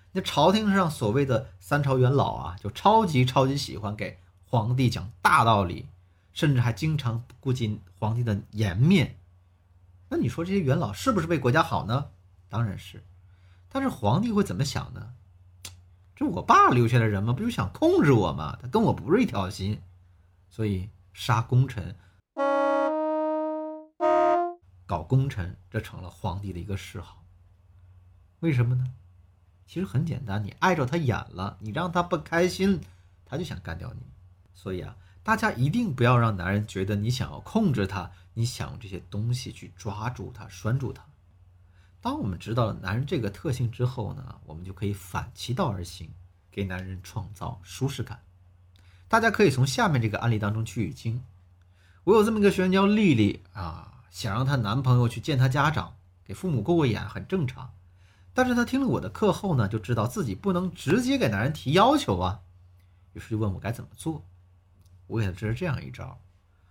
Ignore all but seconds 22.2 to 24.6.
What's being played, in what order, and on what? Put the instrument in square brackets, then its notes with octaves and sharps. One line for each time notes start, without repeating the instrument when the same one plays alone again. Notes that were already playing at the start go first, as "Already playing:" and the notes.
[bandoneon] C#4 [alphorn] D#4
[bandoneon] D#4 [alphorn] F4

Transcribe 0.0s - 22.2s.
那朝廷上所谓的三朝元老啊，就超级超级喜欢给皇帝讲大道理，甚至还经常顾及皇帝的颜面。那你说这些元老是不是为国家好呢？当然是，但是皇帝会怎么想呢？这我爸留下的人吗？不就想控制我吗？他跟我不是一条心，所以杀功臣、